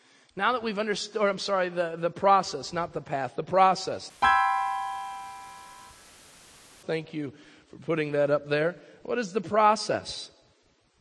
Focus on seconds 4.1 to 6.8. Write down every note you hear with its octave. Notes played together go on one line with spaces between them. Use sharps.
G5 B5 C6 E6 G6 G#6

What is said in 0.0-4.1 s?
Now that we've understood, I'm sorry, the, the process, not the path, the process.